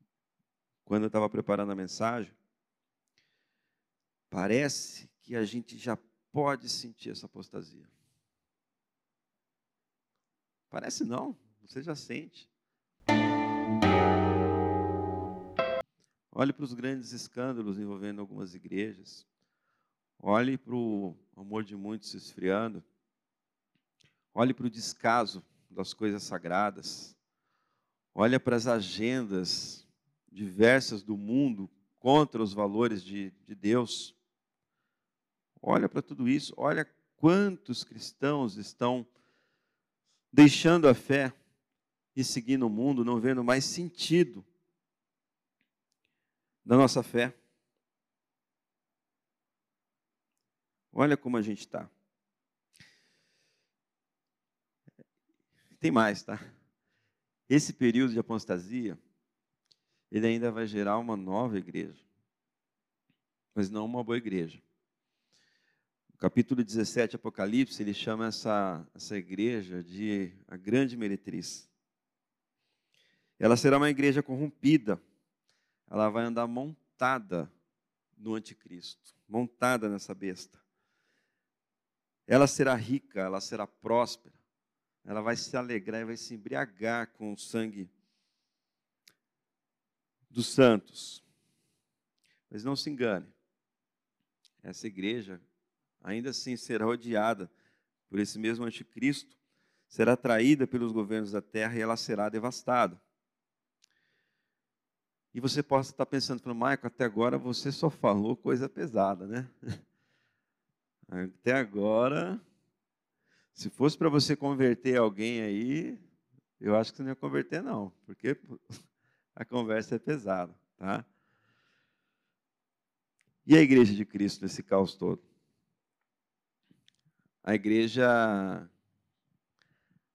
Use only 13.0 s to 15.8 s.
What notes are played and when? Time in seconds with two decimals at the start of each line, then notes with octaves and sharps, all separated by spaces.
13.09 A2 D4
13.82 F#2 D#4 G4 G#4
15.59 C5 E5